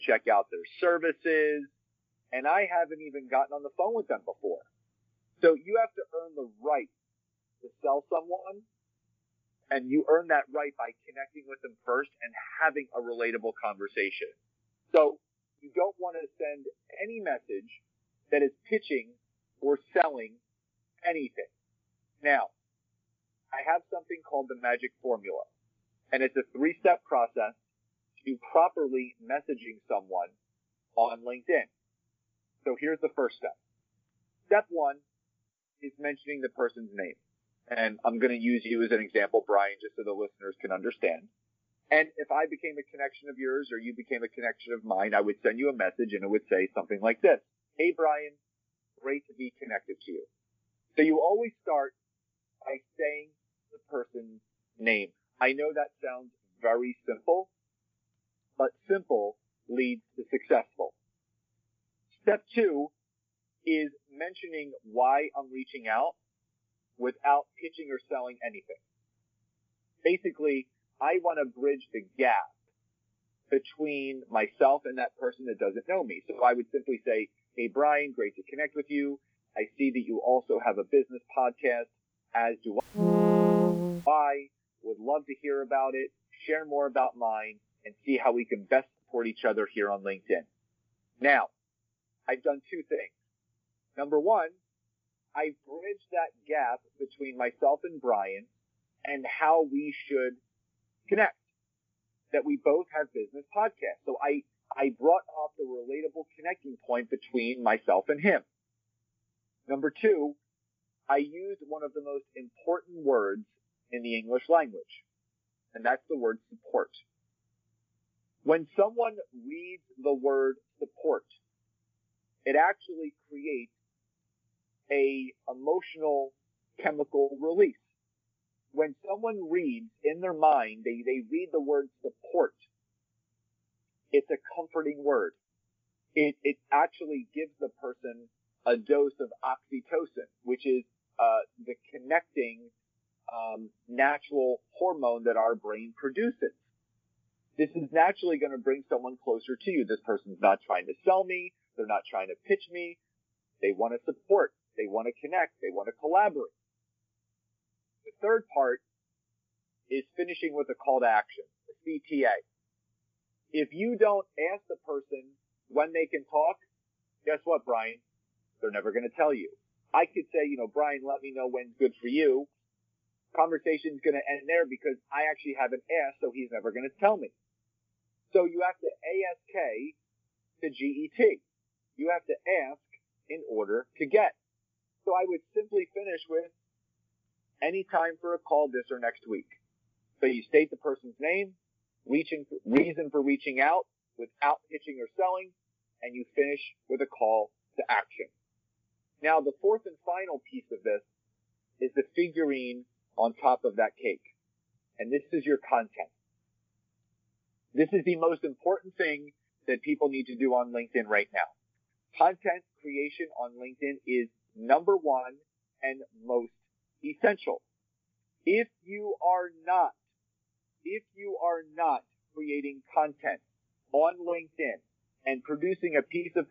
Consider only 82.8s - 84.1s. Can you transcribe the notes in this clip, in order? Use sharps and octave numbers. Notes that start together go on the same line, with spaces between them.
F3 G#3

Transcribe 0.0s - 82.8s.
check out their services, and I haven't even gotten on the phone with them before. So you have to earn the right to sell someone, and you earn that right by connecting with them first and having a relatable conversation. So you don't want to send any message that is pitching or selling anything. Now, I have something called the magic formula, and it's a three-step process to properly messaging someone on LinkedIn. So here's the first step. Step one is mentioning the person's name. And I'm going to use you as an example, Brian, just so the listeners can understand. And if I became a connection of yours or you became a connection of mine, I would send you a message and it would say something like this. Hey, Brian, great to be connected to you. So you always start by saying the person's name. I know that sounds very simple, but simple leads to successful. Step two is mentioning why I'm reaching out without pitching or selling anything. Basically, I want to bridge the gap between myself and that person that doesn't know me. So I would simply say, Hey, Brian, great to connect with you. I see that you also have a business podcast, as do